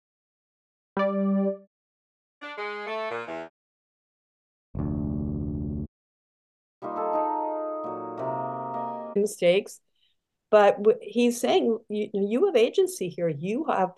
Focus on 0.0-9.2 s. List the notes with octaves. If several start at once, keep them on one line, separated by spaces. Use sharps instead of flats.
G3 D5
D4
G#3
A3
A#2
E2
F1 D2
G3 A#3 D#4 F4
G#4 A4
D#4 G#4
A#2 F#3
C3 A#3
A#3 D#5 G#5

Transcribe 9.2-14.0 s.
mistakes. But he's saying, you, you have agency here, you have